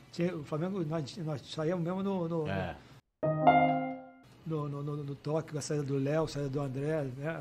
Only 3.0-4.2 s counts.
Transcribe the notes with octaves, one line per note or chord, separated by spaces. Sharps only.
D#3 D#5
C4
F5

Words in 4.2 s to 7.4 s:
no, no, no, no toque, a saída do Léo, a saída do André, né?